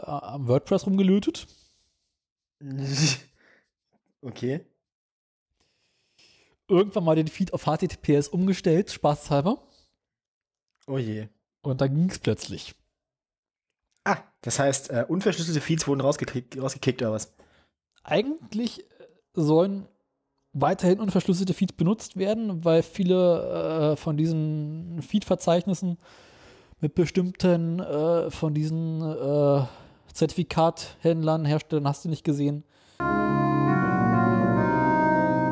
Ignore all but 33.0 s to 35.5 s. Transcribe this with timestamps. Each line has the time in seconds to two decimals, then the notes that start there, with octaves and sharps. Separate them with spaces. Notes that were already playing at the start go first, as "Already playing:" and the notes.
Already playing: C#2 C#3 D#4 F4
33.09 G#3
33.24 C#3
33.38 D#4
33.52 C#3
33.67 F#3 F#4
33.82 C2
33.97 A#2
34.12 C#4 F4
34.26 F#3
34.41 C2
34.56 C4 D#4
34.71 C3
34.85 F#3
35.00 F#4
35.15 C4
35.30 C3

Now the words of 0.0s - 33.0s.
äh, am WordPress rumgelötet. Okay. Irgendwann mal den Feed auf HTTPS umgestellt, spaßhalber. Oh je. Und dann ging es plötzlich. Ah, das heißt, äh, unverschlüsselte Feeds wurden rausgekickt, rausgekickt oder was? Eigentlich äh, sollen weiterhin unverschlüsselte Feeds benutzt werden, weil viele äh, von diesen Feed-Verzeichnissen mit bestimmten äh, von diesen äh, Zertifikathändlern, Herstellern, hast du nicht gesehen,